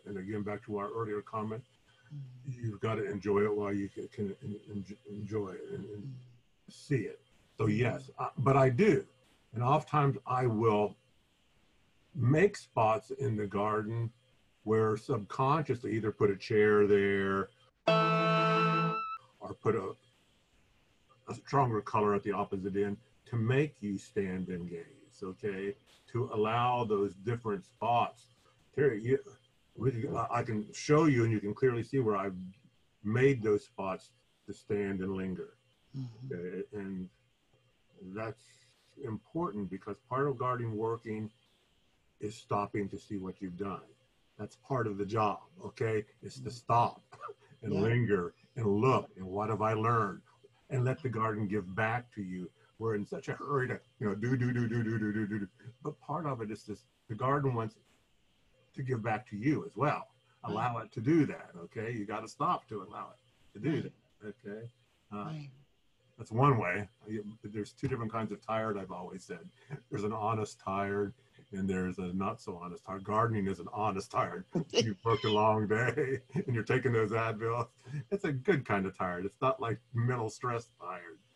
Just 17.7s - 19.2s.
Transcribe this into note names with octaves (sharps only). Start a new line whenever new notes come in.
E3 A3 E5 E6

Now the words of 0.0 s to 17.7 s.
And again, back to our earlier comment, mm-hmm. you've got to enjoy it while you can, can enjoy it and, and see it. So yes, uh, but I do, and oftentimes I will make spots in the garden where subconsciously either put a chair there